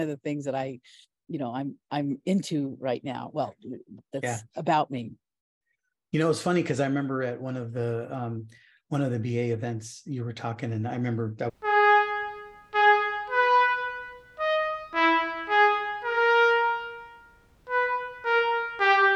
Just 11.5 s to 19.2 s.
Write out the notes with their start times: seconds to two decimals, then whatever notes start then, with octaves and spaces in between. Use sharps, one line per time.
11.64 G#4
12.74 G#4
13.30 B4
14.39 D#5
14.94 E4
15.49 G#4
16.04 A#4
17.69 B4
18.25 A#4
18.80 G4